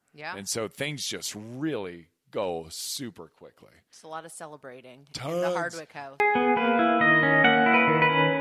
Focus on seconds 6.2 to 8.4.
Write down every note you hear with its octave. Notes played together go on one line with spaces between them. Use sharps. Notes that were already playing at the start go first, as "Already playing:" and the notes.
Already playing: G#4
B3
A#3 B4
E4
D#3 D#5
C#4
A#3 F#5
E4
B4
D#3
B4
C#4